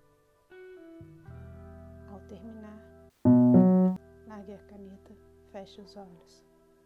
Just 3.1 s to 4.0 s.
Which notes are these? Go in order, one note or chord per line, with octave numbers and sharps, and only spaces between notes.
B2
F#3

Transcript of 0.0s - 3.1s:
Ao terminar,